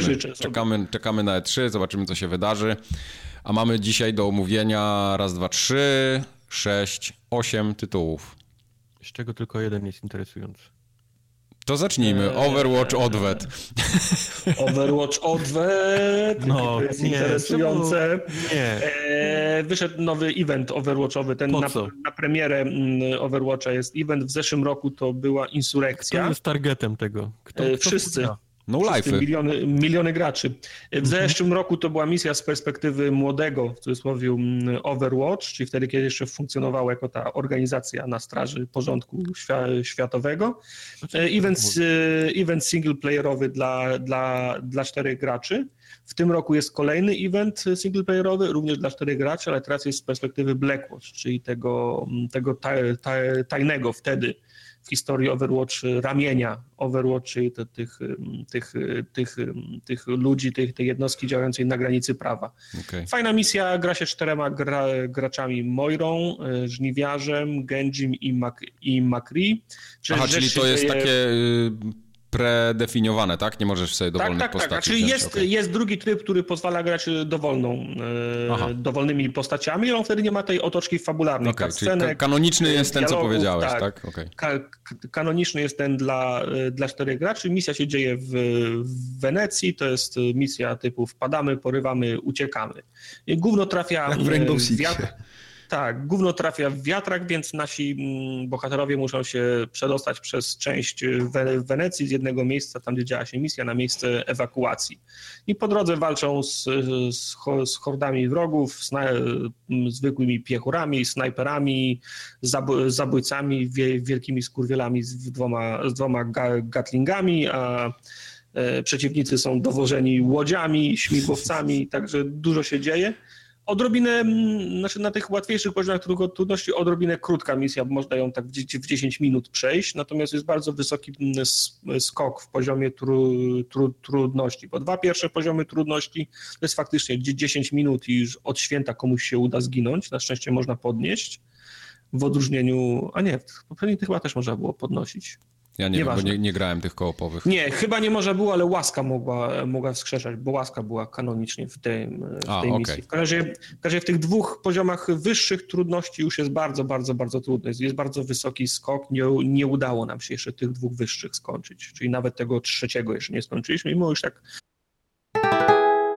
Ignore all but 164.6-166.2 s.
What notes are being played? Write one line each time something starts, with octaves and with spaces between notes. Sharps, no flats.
A4
G4
E4
B4
G#4